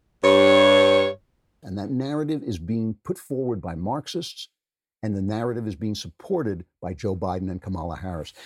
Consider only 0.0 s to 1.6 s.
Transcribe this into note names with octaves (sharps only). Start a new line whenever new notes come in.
G2 C#5